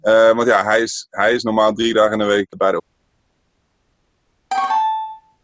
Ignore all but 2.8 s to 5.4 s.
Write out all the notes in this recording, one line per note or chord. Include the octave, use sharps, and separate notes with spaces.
G5
C#6
G5
A5